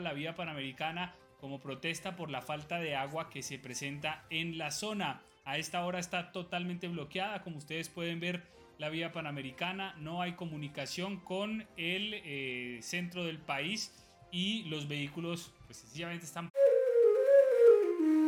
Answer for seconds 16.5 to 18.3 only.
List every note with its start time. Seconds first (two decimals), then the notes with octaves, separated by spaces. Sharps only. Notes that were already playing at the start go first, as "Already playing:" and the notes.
16.56 C#5
16.67 A#4
16.72 C5
16.87 A#4
17.03 G#4
17.16 C5
17.27 C#5
17.39 C5
17.52 A#4
17.67 G#4
17.83 F4
18.00 D#4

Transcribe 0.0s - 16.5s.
la vía panamericana como protesta por la falta de agua que se presenta en la zona. A esta hora está totalmente bloqueada, como ustedes pueden ver la vía panamericana, no hay comunicación con el eh, centro del país y los vehículos pues sencillamente están